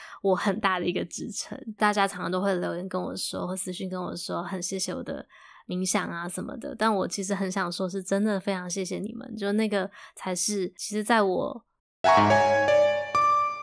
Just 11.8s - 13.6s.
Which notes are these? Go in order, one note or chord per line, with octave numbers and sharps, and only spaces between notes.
E5 F#5 G#5 A#5 C#6
G#2
C#5 G#5
D5
D6